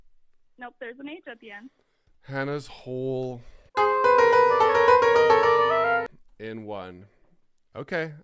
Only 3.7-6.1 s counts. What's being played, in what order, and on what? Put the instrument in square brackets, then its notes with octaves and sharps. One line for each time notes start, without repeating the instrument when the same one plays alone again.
[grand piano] G#4 [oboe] C5
[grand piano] B4
A#4
B4
[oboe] D5
[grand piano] A4
[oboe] C#5
[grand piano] A#4
[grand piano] B4 [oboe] C5
[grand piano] A#4 [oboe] C#5
[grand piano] A#4 [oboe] D#5
[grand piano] A4 [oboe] C#5
[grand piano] A#4 [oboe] D5
[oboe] D5
E5
F5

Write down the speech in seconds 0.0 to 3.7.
Nope, there's an H at the end. Hannah's hole